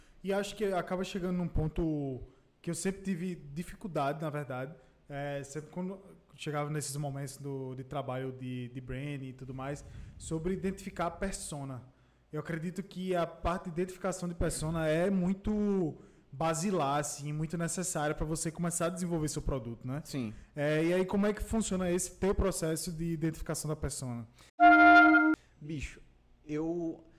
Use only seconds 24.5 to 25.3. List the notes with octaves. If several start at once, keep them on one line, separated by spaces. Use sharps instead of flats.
D#4 F5 F6